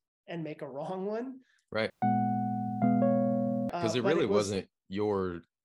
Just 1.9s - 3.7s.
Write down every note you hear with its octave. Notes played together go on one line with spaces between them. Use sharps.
A#2 G#3 B3 F#5
B2 G#3 B3 F5
C#5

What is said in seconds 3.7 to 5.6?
Because uh, it really it was, not your